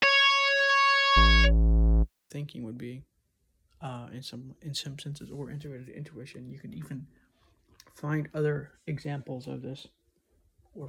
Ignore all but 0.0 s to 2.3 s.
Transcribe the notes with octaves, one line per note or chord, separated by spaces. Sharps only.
C#5
A1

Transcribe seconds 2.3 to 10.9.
thinking would be uh, in some in some senses or introverted intuition you can even find other examples of this or